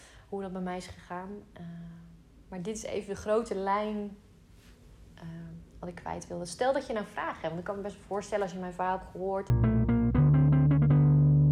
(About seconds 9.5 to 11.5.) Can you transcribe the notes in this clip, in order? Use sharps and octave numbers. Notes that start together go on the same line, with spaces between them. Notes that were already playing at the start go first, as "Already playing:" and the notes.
Already playing: B1 A#2
A3
A#3
D2 D3 B3
C4
C4
C#4
A#3
D2 D3 B3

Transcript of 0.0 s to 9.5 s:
hoe dat bij mij is gegaan. Uh, maar dit is even de grote lijn uh, wat ik kwijt wilde. Stel dat je nou vragen hebt. Want ik kan me best voorstellen als je mijn verhaal hebt gehoord.